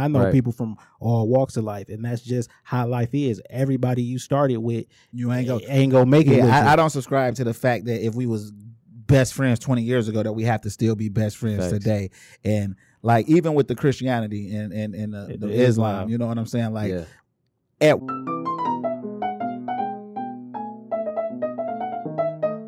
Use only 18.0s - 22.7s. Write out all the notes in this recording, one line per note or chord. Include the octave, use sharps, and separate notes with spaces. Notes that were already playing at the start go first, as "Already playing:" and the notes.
Already playing: C3
E6
E3 D6
C6
B5
B2 A#5
E5
G#3
F#5
B2 F5
F#5
G#3 G5
B2 G5
A3 G#5
A3 E5
D#5
E5
B2
D#5
E5
A3 F5
F#5
F5
D#3
E5
A3 D#5